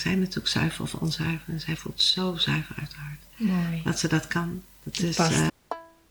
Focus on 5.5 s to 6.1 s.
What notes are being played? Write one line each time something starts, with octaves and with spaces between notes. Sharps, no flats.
E4